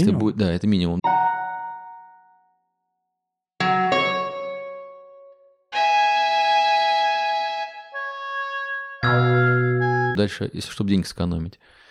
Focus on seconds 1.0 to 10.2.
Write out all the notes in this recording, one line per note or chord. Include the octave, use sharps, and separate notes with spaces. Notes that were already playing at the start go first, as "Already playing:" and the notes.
F#5 A#5
F#3
C#5
E5 G#5
C#5
B2 F5 E6 G#6
G#5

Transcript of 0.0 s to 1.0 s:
если будет, да, это минимум.